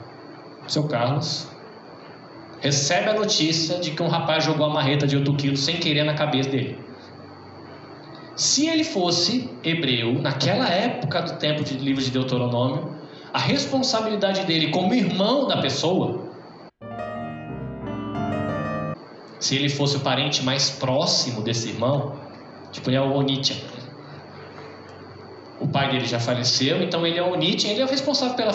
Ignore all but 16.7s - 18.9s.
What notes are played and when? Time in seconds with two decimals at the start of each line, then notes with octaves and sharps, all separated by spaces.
16.81 A2 G3 A#3 D5
16.91 F5
16.99 D#5
17.15 D#2 D#3 A#3 F5
17.48 C2 C3 G3
17.82 A2 G3 D4
18.14 G2 D3 A3 F5
18.32 D#5
18.48 D#2 D#3 A3 C4 D5
18.65 D#5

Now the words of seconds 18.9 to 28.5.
se ele fosse o parente mais próximo desse irmão, tipo ele é o Onitia. O pai dele já faleceu, então ele é o Onitia, ele é o responsável pela